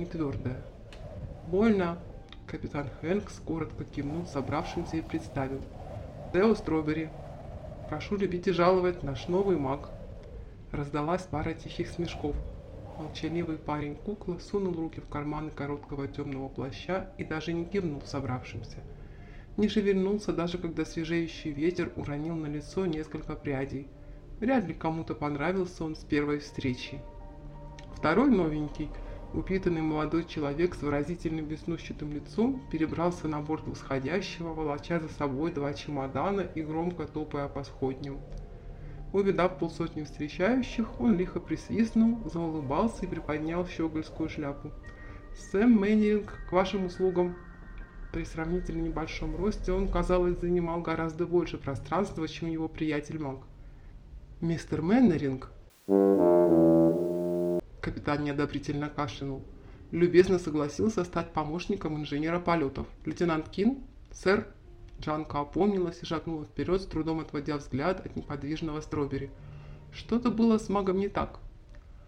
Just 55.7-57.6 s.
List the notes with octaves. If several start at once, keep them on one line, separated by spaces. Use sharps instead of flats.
G2
F2
E2
F2